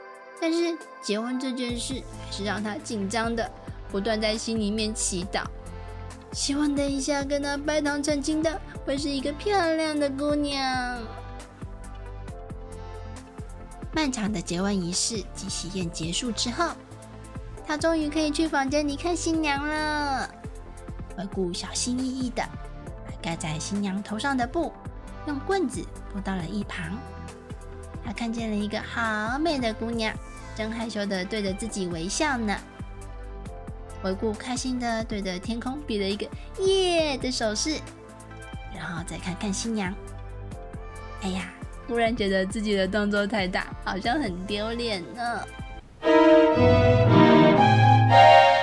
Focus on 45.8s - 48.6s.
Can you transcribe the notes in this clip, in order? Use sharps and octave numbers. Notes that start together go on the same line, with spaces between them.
D#4 E4 A#4 D#5
A#1 G2 B3 B4 E5
D#3 F3 G3 A#3 D#4 E4
A2 C3 G5 G#5
C#5 D#5 F5 G5 A#5